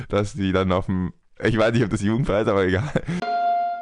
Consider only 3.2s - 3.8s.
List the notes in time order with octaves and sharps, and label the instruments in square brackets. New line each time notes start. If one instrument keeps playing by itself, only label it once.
[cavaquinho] F5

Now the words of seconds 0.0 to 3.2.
Dass die dann auf dem ich weiß nicht, ob das jugendfrei ist, aber egal.